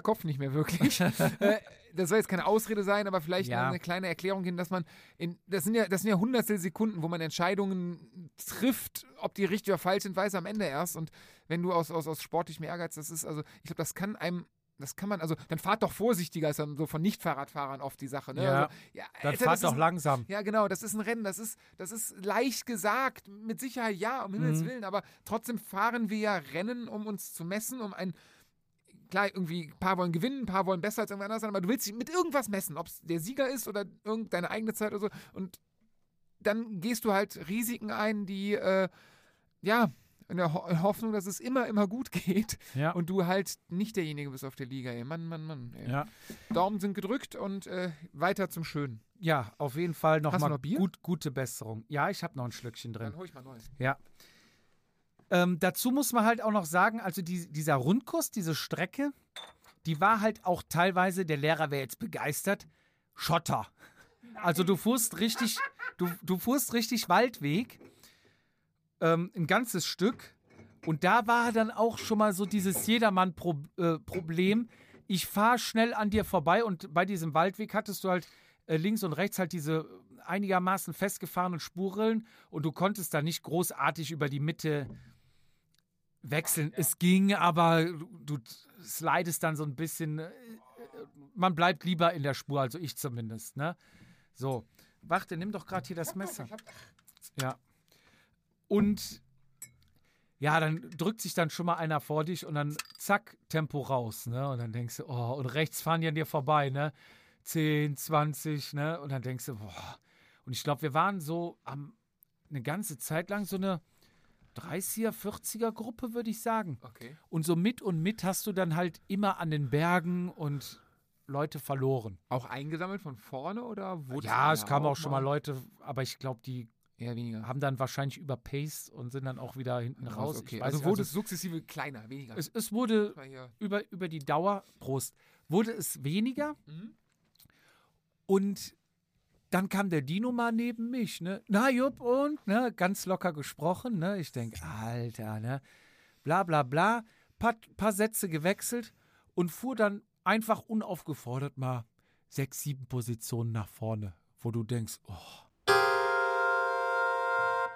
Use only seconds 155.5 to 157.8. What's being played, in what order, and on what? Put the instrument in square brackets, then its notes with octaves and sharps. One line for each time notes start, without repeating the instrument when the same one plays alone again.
[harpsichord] G4 G#4 [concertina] A#4 C5 F5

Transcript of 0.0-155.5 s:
Kopf nicht mehr wirklich. äh, das soll jetzt keine Ausrede sein, aber vielleicht Ja. eine kleine Erklärung hin, dass man in, das sind ja, das sind ja hundertstel Sekunden, wo man Entscheidungen trifft, ob die richtig oder falsch sind, weiß am Ende erst. Und wenn du aus, aus, aus sportlichem Ehrgeiz, das ist also, ich glaube, das kann einem das kann man, also dann fahrt doch vorsichtiger, ist dann so von Nicht-Fahrradfahrern oft die Sache. Ne? Ja. also, ja Dann Alter, fahrt doch ist, langsam. Ja, genau, das ist ein Rennen, das ist, das ist leicht gesagt, mit Sicherheit ja, um Himmels Mhm. Willen, aber trotzdem fahren wir ja Rennen, um uns zu messen, um ein, klar, irgendwie, ein paar wollen gewinnen, ein paar wollen besser als irgendwer anders sein, aber du willst dich mit irgendwas messen, ob es der Sieger ist oder irgendeine eigene Zeit oder so und dann gehst du halt Risiken ein, die, äh, ja, in der Ho Hoffnung, dass es immer, immer gut geht Ja. und du halt nicht derjenige bist auf der Liga, ey. Mann, Mann, Mann. Ey. Ja. Daumen sind gedrückt und äh, weiter zum Schönen. Ja, auf jeden Fall nochmal noch gut, gute Besserung. Ja, ich habe noch ein Schlückchen drin. Dann hol ich mal neues. Ja. Ähm, dazu muss man halt auch noch sagen, also die, dieser Rundkurs, diese Strecke, die war halt auch teilweise, der Lehrer wäre jetzt begeistert, Schotter. Also du fuhrst richtig, du, du fuhrst richtig Waldweg, ähm, ein ganzes Stück. Und da war dann auch schon mal so dieses Jedermann-Problem. ich fahre schnell an dir vorbei und bei diesem Waldweg hattest du halt äh, links und rechts halt diese einigermaßen festgefahrenen Spurrillen und du konntest da nicht großartig über die Mitte wechseln. Es ging, aber du, du slidest dann so ein bisschen. äh, Man bleibt lieber in der Spur, also ich zumindest, ne? So. Warte, nimm doch gerade hier das Messer. Ja. Und ja, dann drückt sich dann schon mal einer vor dich und dann zack, Tempo raus, ne? Und dann denkst du, oh, und rechts fahren die an dir vorbei, ne? 10, 20, ne? Und dann denkst du, boah. Und ich glaube, wir waren so am, eine ganze Zeit lang so eine 30er, 40er Gruppe, würde ich sagen. Okay. Und so mit und mit hast du dann halt immer an den Bergen und Leute verloren. Auch eingesammelt von vorne oder wo? Ja, es kamen auch schon mal Leute, aber ich glaube, die Eher weniger. haben dann wahrscheinlich überpaced und sind dann auch wieder hinten raus. Okay. Weiß Also wurde es sukzessive kleiner, weniger. es, es wurde über, über die Dauer, Prost, wurde es weniger. Mhm. Und dann kam der Dino mal neben mich, ne? Na, Jupp, und, ne? Ganz locker gesprochen, ne? Ich denke, Alter, ne? Bla, bla, bla. Paar, paar Sätze gewechselt und fuhr dann einfach unaufgefordert mal sechs, sieben Positionen nach vorne, wo du denkst, oh,